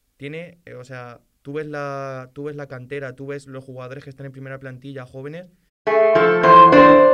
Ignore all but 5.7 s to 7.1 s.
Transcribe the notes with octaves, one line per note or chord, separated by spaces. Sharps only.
A3 G#4
F3 A4
E2 C5
D4 C5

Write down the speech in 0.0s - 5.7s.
Tiene, eh, o sea, tú ves, la, tú ves la cantera, tú ves los jugadores que están en primera plantilla jóvenes